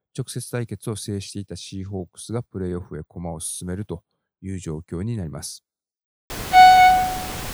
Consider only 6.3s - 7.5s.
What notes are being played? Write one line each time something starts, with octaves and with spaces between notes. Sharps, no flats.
F#5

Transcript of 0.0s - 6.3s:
直接対決を制していたシーホークスがプレーオフへ駒を進めるという状況になります。